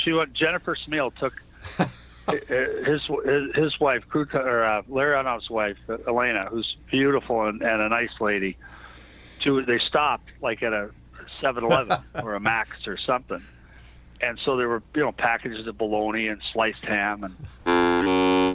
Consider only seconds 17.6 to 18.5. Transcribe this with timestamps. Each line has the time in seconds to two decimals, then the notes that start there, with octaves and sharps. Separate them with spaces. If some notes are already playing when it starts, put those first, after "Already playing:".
17.67 F2
18.01 G2
18.06 F#2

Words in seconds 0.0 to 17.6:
She went. Jennifer Smeel took his his, wife, or uh, Larionov's wife, Elena, who's beautiful and, and a nice lady. To they stopped like at a 7-Eleven or a Mac's or something, and so there were you know packages of bologna and sliced ham, and